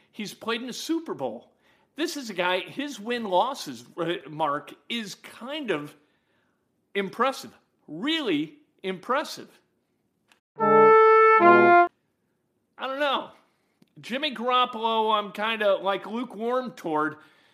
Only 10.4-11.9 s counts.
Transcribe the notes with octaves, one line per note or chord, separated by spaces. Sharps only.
D3 G#3 A4
B2 G#3 F4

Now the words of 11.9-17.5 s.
I don't know. Jimmy Garoppolo, I'm kind of like lukewarm toward,